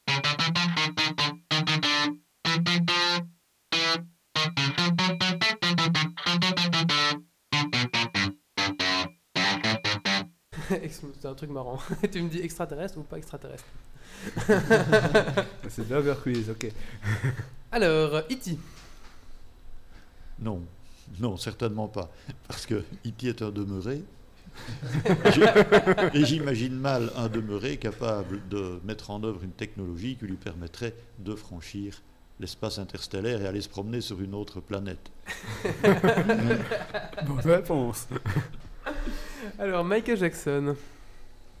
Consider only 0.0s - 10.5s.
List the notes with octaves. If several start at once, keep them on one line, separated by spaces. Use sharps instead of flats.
C#3
D3
E3
F3
D#3
D#3
D3
D#3
D#3
D3
E3
F3
F3
E3
D#3
C#3
F3
F#3
F#3
A3
F3
E3
D#3
F3
F#3
F3
E3
D3
D3
B2
A#2
G2
G2
F#2
F#2
G2
A2
G#2
G2